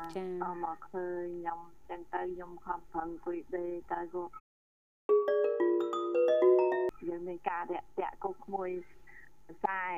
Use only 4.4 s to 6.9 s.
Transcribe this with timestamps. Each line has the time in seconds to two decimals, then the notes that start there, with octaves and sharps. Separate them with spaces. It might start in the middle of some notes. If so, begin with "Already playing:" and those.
5.09 G#4
5.28 D5
5.44 A#4
5.60 F4
5.80 E6
5.93 D#6
6.15 B4
6.28 D#5
6.42 F#4
6.59 A#5
6.72 E5